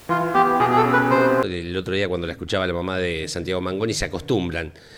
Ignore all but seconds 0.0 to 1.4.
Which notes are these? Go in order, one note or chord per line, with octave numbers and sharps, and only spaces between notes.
E3 F4
B3 G4
B2 G#4
G#4
A4
C#4
B4
C3 C5